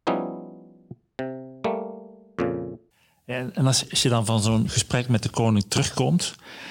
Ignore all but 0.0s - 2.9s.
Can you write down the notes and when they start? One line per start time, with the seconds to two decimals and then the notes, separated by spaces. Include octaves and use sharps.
0.07 F3 G3 B3 C#4 D#4 E4
1.19 C3
1.64 G3 A3 A#3
2.39 F2 A#2 C#3